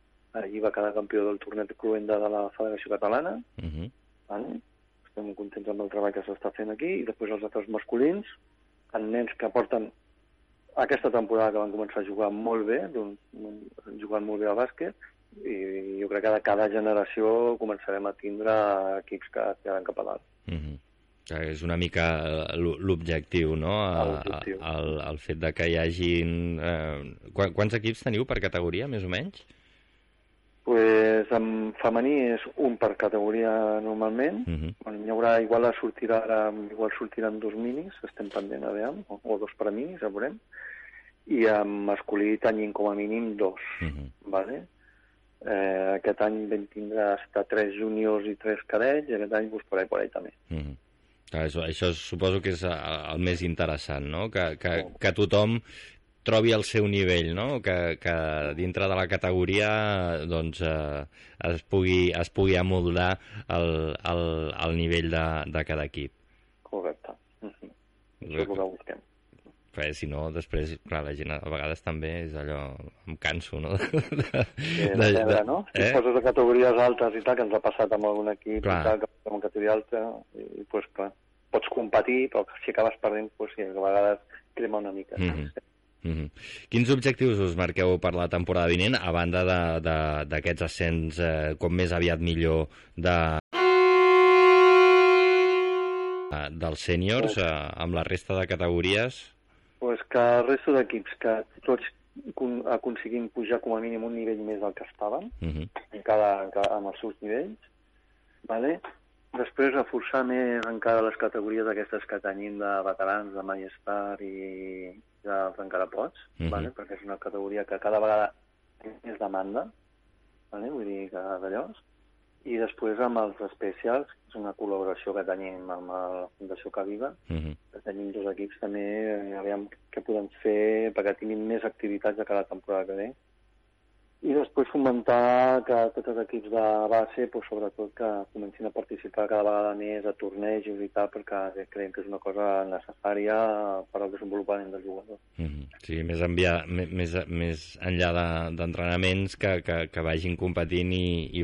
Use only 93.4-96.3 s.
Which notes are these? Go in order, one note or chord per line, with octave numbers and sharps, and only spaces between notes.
F4 F#4